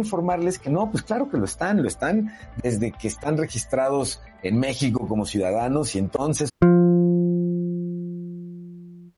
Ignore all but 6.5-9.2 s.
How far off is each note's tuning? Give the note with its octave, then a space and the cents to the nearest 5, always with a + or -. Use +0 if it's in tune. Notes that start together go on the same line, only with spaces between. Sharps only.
F3 +0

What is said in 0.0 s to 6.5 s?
informarles que no, pues claro que lo están, lo están desde que están registrados en México como ciudadanos y entonces